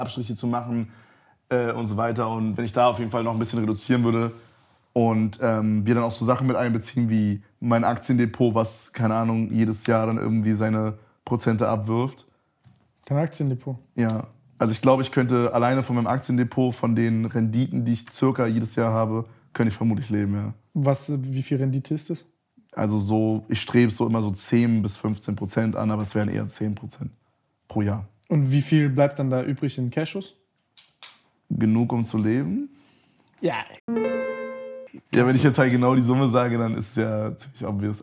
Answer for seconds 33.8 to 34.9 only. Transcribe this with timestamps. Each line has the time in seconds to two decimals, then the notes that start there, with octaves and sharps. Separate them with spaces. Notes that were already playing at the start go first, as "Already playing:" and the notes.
33.88 A#3
33.96 A4
34.04 C5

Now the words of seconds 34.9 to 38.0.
Ja, wenn ich jetzt halt genau die Summe sage, dann ist es ja ziemlich obvious.